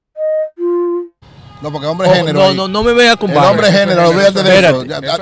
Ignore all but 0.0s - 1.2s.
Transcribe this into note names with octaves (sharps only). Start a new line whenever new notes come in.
D#5
F4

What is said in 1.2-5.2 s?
No, porque hombre oh, género. No, no, no me veas con El hombre género, olvídate de eso.